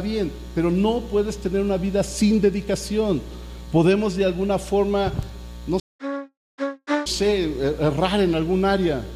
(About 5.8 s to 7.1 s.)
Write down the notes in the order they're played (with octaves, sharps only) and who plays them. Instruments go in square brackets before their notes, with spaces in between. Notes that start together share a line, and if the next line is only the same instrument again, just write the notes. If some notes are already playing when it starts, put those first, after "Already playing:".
[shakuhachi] C#4
C#4
D4